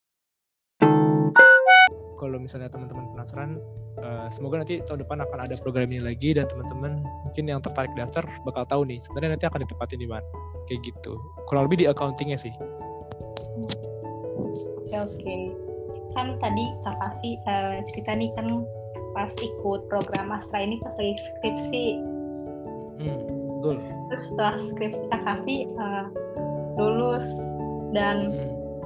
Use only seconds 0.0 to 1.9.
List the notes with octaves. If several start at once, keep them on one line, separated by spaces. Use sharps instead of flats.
C#2 D#3 A4
C5 A#5 F#6
F#5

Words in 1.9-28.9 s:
kalau misalnya teman-teman penasaran, uh, semoga nanti tahun depan akan ada program ini lagi dan teman-teman mungkin yang tertarik daftar bakal tahu nih sebenarnya nanti akan ditempatin di mana. Kayak gitu. Kurang lebih di accountingnya sih. Oke oke kan tadi Kak Kavi uh, cerita nih kan pas ikut program Astra ini pas lagi skripsi. Hmm, betul. Terus setelah skripsi Kak Kavi uh, lulus. Dan hmm.